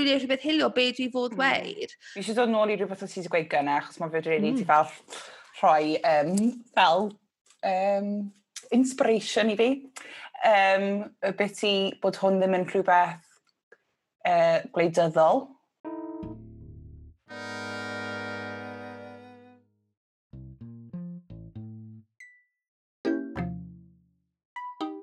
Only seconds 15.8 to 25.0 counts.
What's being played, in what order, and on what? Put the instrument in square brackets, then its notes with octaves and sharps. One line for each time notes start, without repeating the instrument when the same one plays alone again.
[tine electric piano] D#4 E4 A4
[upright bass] D1
[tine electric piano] G1
[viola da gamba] G#2 A#4 [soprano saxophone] B3 [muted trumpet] D#4 [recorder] D5
[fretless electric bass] C2
A#2
F3
A1
A2
[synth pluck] B6
[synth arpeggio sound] A#3 C#4 E4 [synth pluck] G4 G6
[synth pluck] D#2 C3 F3
[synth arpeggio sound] B5
[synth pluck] D#4 [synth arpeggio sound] G4